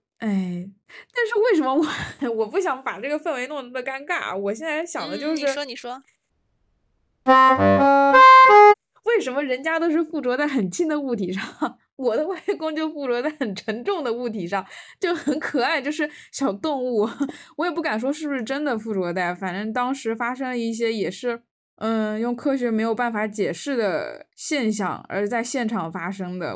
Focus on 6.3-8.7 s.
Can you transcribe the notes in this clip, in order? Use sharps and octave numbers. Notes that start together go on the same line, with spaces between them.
C4
G2
C#4
C5
G#4